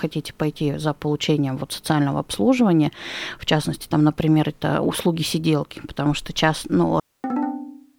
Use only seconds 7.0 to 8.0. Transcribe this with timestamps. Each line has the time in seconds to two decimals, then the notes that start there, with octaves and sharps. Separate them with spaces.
7.24 C4
7.30 B3
7.36 D4
7.43 C4